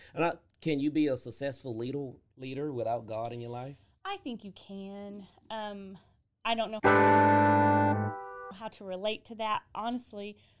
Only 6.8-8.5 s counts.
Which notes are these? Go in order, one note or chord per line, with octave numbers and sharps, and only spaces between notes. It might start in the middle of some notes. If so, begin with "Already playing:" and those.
G#2 A3 D4 G4 B4 E6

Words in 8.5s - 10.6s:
how to relate to that, honestly,